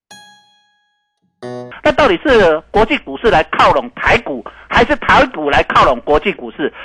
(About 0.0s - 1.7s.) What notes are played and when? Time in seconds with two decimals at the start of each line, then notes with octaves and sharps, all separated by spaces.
0.11 G#5
1.43 B2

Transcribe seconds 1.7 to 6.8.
那到底是国际股市来靠拢台股，还是台股来靠拢国际股市？